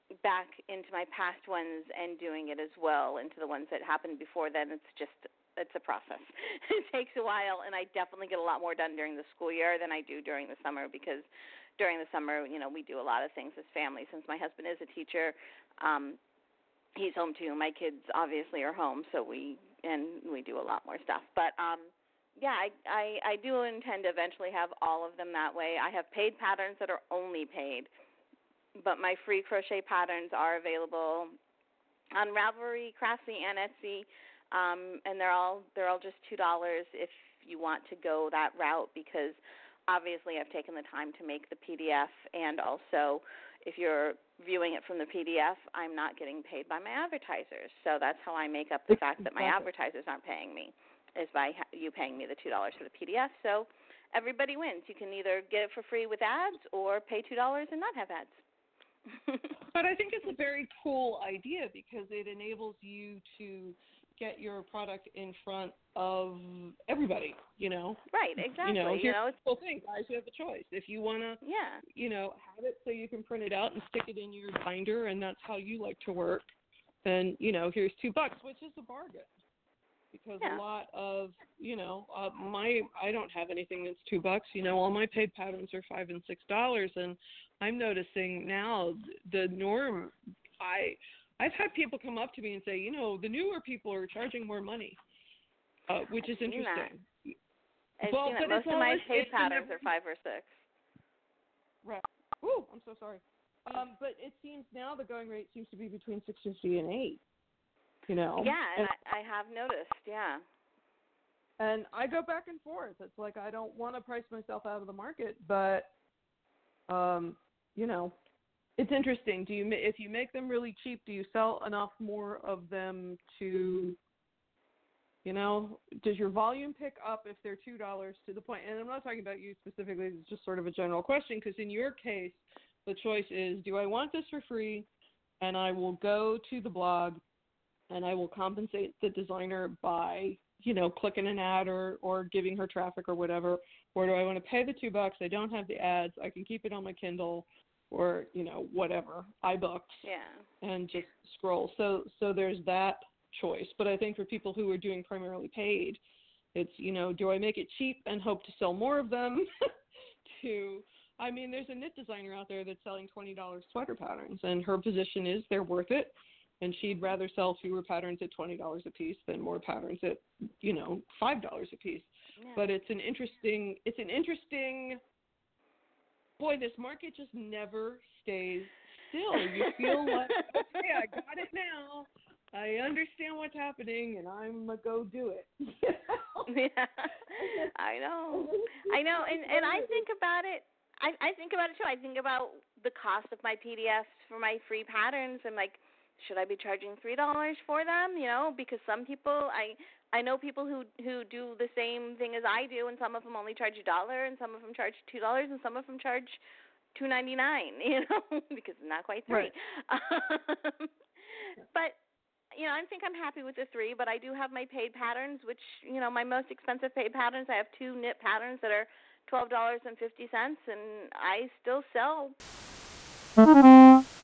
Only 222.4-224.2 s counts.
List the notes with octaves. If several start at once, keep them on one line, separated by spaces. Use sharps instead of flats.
A3
D#4
C#4
C4